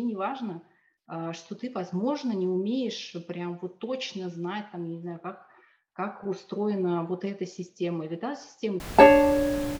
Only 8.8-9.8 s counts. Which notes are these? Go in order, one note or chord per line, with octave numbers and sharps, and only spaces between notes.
D4 C#5 A5